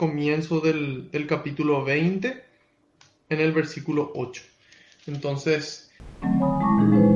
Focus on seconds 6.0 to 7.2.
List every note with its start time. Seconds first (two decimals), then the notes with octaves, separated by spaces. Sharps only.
6.22 D3 D#3 F#3 A3 C4 C#4
6.40 C#5 G#5 B5 D#6
6.61 G#3 E4 A5 C#6 D6 A#6
6.77 A#2 D#3 E3 C#4 D#4 G#4
6.92 F3 G#3 C#4 E4 B4 C5